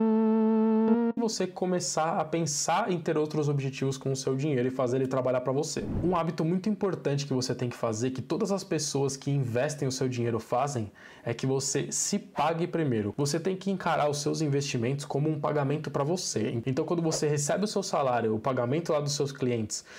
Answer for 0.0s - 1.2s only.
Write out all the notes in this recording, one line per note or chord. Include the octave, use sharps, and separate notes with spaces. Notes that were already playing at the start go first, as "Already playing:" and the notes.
Already playing: A3
A#3